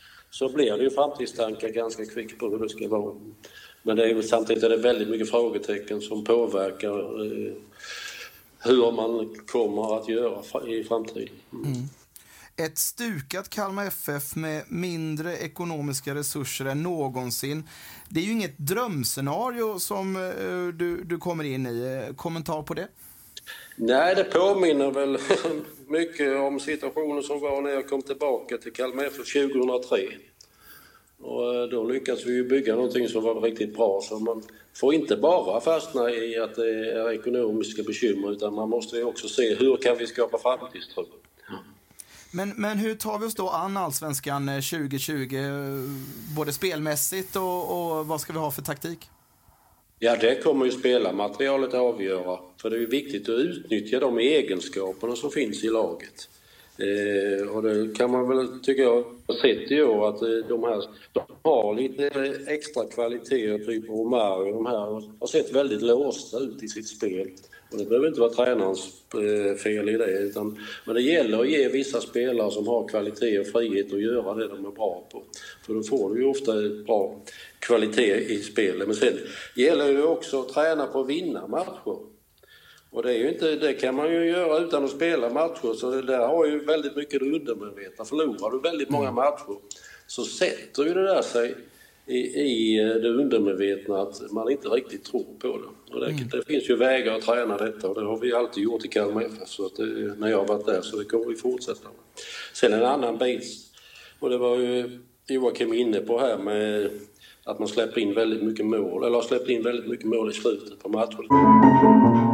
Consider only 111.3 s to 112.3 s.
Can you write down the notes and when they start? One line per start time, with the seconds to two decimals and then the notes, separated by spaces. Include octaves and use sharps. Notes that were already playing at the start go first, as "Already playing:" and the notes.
Already playing: F2 C#3 B5
111.43 A3
111.63 C3 A#5
111.83 A3
112.03 A#2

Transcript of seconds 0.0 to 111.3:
så blir det ju framtidstankar ganska kvickt på hur det ska vara. Men det är, samtidigt är det väldigt mycket frågetecken som påverkar eh, hur man kommer att göra i framtiden. Mm. Ett stukat Kalmar FF med mindre ekonomiska resurser än någonsin. Det är ju inget drömscenario som eh, du, du kommer in i. Kommentar på det? Nej, det påminner väl mycket om situationen som var när jag kom tillbaka till Kalmar FF 2003. Och eh, då lyckades vi bygga någonting som var riktigt bra. Så man får inte bara fastna i att det är ekonomiska bekymmer utan man måste också se hur kan vi skapa framtidstro. Men, men hur tar vi oss då an Allsvenskan 2020? Eh, både spelmässigt och, och vad ska vi ha för taktik? Ja, det kommer ju spelarmaterialet att avgöra. För det är viktigt att utnyttja de egenskaperna som finns i laget. Eh, och det kan man väl, tycker jag, ha sett i år att eh, de här de har lite extra kvaliteter, typ Romario de här, har sett väldigt låsta ut i sitt spel. Och det behöver inte vara tränarens eh, fel i det, utan, men det gäller att ge vissa spelare som har kvalitet och frihet att göra det de är bra på. För då får du ju ofta bra kvalitet i spelet. Men sen gäller det också att träna på att vinna matcher. Och det, är ju inte, det kan man ju göra utan att spela matcher, så det där har ju väldigt mycket det undermedvetna. Förlorar du väldigt många matcher så sätter ju det där sig i, i det undermedvetna att man inte riktigt tror på det. Och det, mm. det finns ju vägar att träna detta och det har vi alltid gjort i Kalmar FF så att det, när jag har varit där så det kommer vi fortsätta med. Sen en annan bit, och det var ju Joakim inne på här med att man släpper in väldigt mycket mål, eller har släppt in väldigt mycket mål i slutet på matchen.